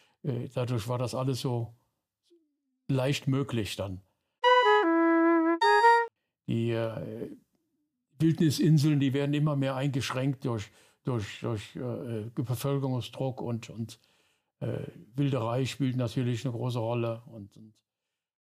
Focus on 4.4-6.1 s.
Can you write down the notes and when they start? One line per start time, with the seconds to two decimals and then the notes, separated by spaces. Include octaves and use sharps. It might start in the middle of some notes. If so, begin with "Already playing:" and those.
4.44 B4 B5
4.64 G#4
4.83 E4
5.61 G#4 A#5
5.82 A#4